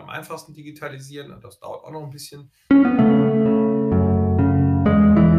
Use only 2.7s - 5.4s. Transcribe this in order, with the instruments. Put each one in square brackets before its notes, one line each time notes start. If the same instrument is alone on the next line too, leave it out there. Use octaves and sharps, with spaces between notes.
[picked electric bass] C#4
B3
C#3 A3
C#3
F#2
C#3
E2 G#3
E3